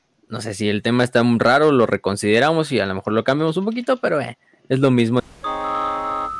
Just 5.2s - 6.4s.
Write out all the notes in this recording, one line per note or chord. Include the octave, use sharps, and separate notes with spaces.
C4 D#4 G#4 C#5 D#6
E6
E6
D#6
E6